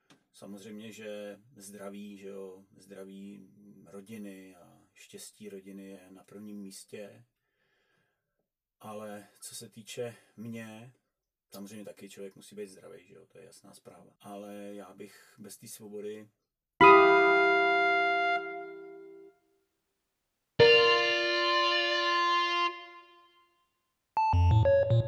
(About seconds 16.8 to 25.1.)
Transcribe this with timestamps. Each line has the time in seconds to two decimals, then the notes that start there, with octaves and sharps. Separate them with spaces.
16.81 E4 G4 F5 B5 D#6
20.60 F4 A#4 D5
24.17 A5
24.33 F2
24.51 A2
24.65 C#5
24.90 A#2